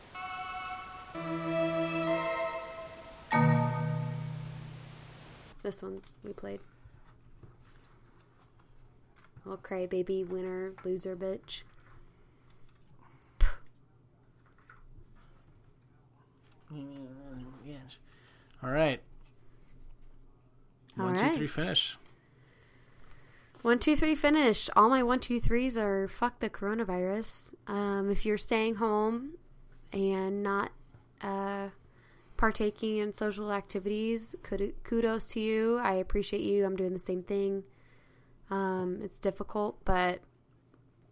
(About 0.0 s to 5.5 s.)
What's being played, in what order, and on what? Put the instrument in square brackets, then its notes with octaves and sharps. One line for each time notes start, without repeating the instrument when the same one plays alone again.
[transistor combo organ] F#5 C#6 E6
E3 E4 D5
[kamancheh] E5
[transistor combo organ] A#4 C5 C6
[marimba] B2 D#3 A#3 A5 A#6